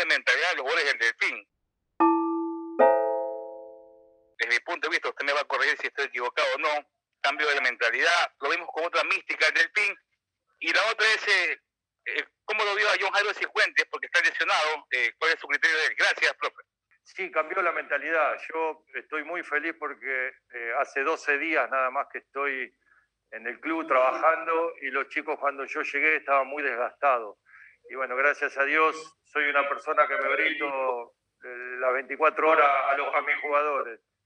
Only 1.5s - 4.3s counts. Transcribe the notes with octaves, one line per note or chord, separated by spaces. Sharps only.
E4 A5 D6
A4 C5 C#5 E5 G#5 A#5